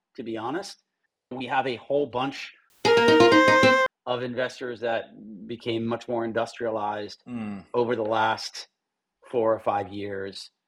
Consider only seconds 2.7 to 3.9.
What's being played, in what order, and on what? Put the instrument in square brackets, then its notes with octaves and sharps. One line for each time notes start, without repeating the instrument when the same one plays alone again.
[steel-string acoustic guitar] G#4 [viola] A#4
[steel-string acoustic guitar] A#3
D#4
F4
[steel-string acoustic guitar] D#4 [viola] C5
[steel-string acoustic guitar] D#4
C4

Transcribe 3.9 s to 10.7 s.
of investors that became much more industrialized mm. over the last four or five years,